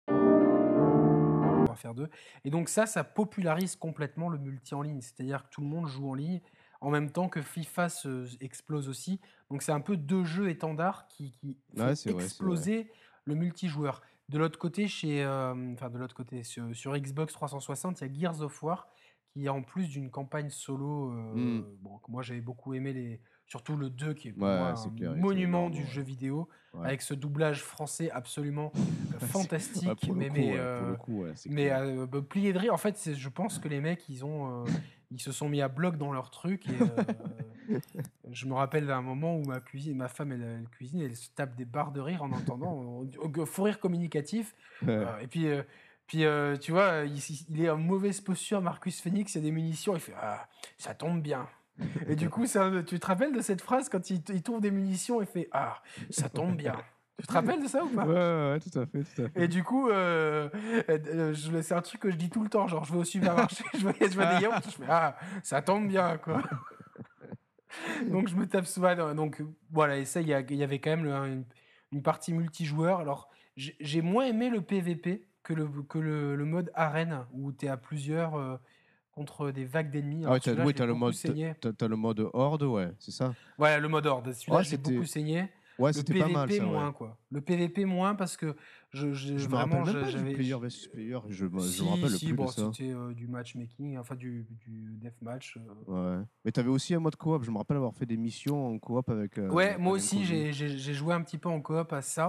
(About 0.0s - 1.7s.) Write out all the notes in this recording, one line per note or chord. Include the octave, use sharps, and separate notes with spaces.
D2 C3 G3 A#3 D4
D#4
F4
D#2 D3 A3
F2 D#3 G3 A#3 F4